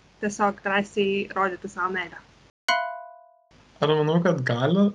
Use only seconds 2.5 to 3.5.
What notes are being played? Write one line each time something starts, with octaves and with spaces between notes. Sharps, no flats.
E5 F5 B5 C6 F#6 C#7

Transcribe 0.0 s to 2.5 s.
tiesiog drąsiai rodyti savo meilę.